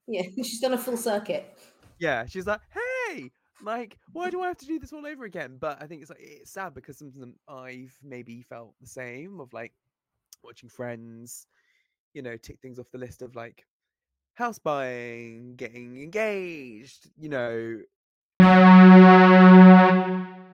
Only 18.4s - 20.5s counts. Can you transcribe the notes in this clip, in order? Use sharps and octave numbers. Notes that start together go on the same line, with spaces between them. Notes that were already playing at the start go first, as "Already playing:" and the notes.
Already playing: F#3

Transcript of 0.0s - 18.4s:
Yeah, she's done a full circuit. Yeah, she's like, hey, like, why do I have to do this all over again? But I think it's like it's sad because sometimes I've maybe felt the same of like watching friends, you know, tick things off the list of like house buying, getting engaged, you know,